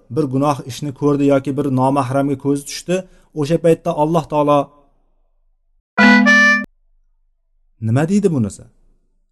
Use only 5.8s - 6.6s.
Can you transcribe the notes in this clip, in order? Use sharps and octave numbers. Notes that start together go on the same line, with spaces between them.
G#3 B3 B4
D5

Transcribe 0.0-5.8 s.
Bir gunoh ishni ko'rdi yoki bir nomahramga ko'zi tushdi. O'sha paytda alloh taolo